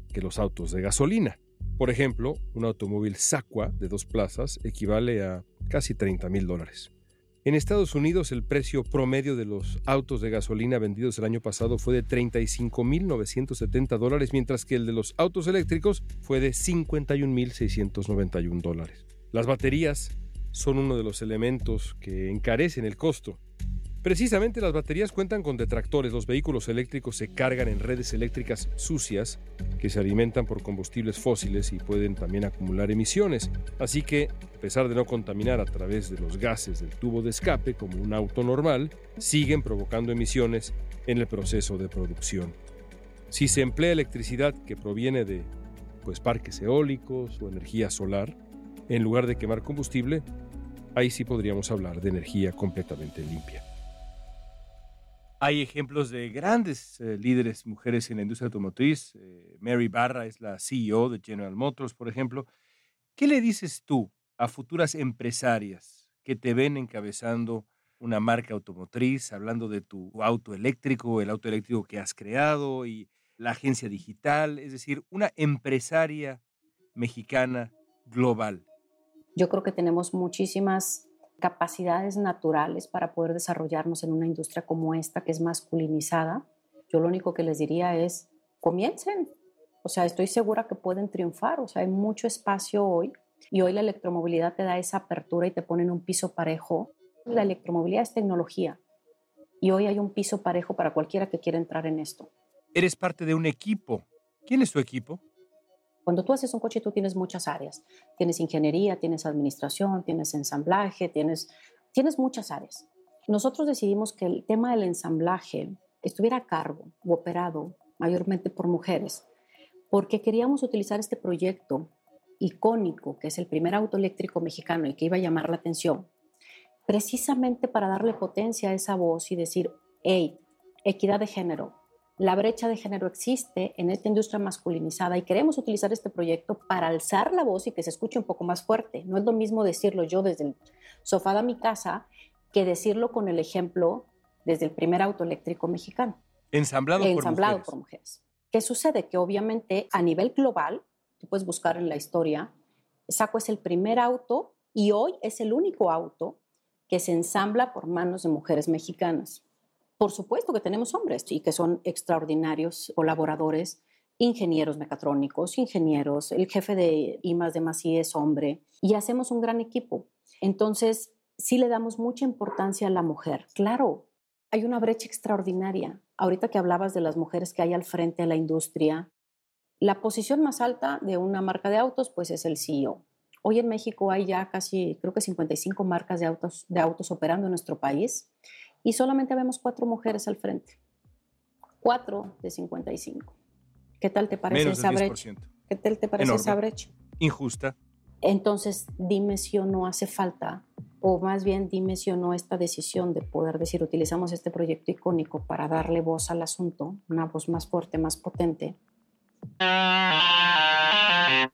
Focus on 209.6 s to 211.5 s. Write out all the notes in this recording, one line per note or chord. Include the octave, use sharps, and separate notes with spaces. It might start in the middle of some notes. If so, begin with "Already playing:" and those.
Already playing: F#3
D#3
F3
D#3
G#3
F3
C3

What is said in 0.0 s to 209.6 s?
que los autos de gasolina. Por ejemplo, un automóvil Sacua de dos plazas equivale a casi 30 mil dólares. En Estados Unidos el precio promedio de los autos de gasolina vendidos el año pasado fue de 35.970 dólares, mientras que el de los autos eléctricos fue de 51.691 dólares. Las baterías son uno de los elementos que encarecen el costo. Precisamente las baterías cuentan con detractores. Los vehículos eléctricos se cargan en redes eléctricas sucias que se alimentan por combustibles fósiles y pueden también acumular emisiones. Así que, a pesar de no contaminar a través de los gases del tubo de escape como un auto normal, siguen provocando emisiones en el proceso de producción. Si se emplea electricidad que proviene de pues parques eólicos o energía solar, en lugar de quemar combustible, ahí sí podríamos hablar de energía completamente limpia. Hay ejemplos de grandes eh, líderes mujeres en la industria automotriz. Eh, Mary Barra es la CEO de General Motors, por ejemplo. ¿Qué le dices tú a futuras empresarias que te ven encabezando una marca automotriz, hablando de tu auto eléctrico, el auto eléctrico que has creado y la agencia digital, es decir, una empresaria mexicana global? Yo creo que tenemos muchísimas capacidades naturales para poder desarrollarnos en una industria como esta que es masculinizada, yo lo único que les diría es, comiencen. O sea, estoy segura que pueden triunfar. O sea, hay mucho espacio hoy y hoy la electromovilidad te da esa apertura y te pone en un piso parejo. La electromovilidad es tecnología y hoy hay un piso parejo para cualquiera que quiera entrar en esto. Eres parte de un equipo. ¿Quién es tu equipo? Cuando tú haces un coche, tú tienes muchas áreas. Tienes ingeniería, tienes administración, tienes ensamblaje, tienes, tienes muchas áreas. Nosotros decidimos que el tema del ensamblaje estuviera a cargo o operado mayormente por mujeres, porque queríamos utilizar este proyecto icónico, que es el primer auto eléctrico mexicano y que iba a llamar la atención, precisamente para darle potencia a esa voz y decir, hey, equidad de género, la brecha de género existe en esta industria masculinizada y queremos utilizar este proyecto para alzar la voz y que se escuche un poco más fuerte. No es lo mismo decirlo yo desde el sofá de mi casa que decirlo con el ejemplo desde el primer auto eléctrico mexicano. Ensamblado, Ensamblado por, mujeres. por mujeres. ¿Qué sucede? Que obviamente a nivel global, tú puedes buscar en la historia, Saco es el primer auto y hoy es el único auto que se ensambla por manos de mujeres mexicanas. Por supuesto que tenemos hombres y que son extraordinarios colaboradores, ingenieros mecatrónicos, ingenieros, el jefe de IMAS de Masí es hombre y hacemos un gran equipo. Entonces, sí le damos mucha importancia a la mujer. Claro, hay una brecha extraordinaria. Ahorita que hablabas de las mujeres que hay al frente de la industria, la posición más alta de una marca de autos pues es el CEO. Hoy en México hay ya casi, creo que 55 marcas de autos, de autos operando en nuestro país y solamente vemos cuatro mujeres al frente. Cuatro de 55. ¿Qué tal te parece esa brecha? ¿Qué tal te parece esa brecha? Injusta. Entonces, dime si o no hace falta, o más bien dime si o no esta decisión de poder decir, utilizamos este proyecto icónico para darle voz al asunto, una voz más fuerte, más potente.